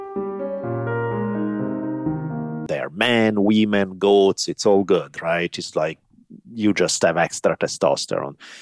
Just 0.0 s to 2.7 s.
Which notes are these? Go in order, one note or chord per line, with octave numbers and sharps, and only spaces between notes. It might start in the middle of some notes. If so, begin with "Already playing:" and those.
Already playing: G4
G3
C#4
A#2
A#4
G#3
D#4
C3
D#4
D#3
A#3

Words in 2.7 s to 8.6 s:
there. Men, women, goats, it's all good, right? It's like you just have extra testosterone.